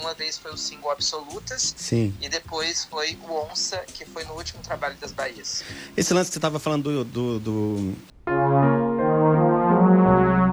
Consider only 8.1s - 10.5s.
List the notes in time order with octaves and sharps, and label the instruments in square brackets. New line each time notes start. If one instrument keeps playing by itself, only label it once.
[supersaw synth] C#3 [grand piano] F4
[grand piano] A#3
[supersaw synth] D#3 [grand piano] C5
[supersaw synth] F3 [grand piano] A#3
[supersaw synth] F#3 [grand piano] G#3
[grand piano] C2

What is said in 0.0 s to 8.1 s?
Uma vez foi o single Absolutas. Sim. E depois foi o Onça, que foi no último trabalho das Bahias. Esse lance que você estava falando do, do, do,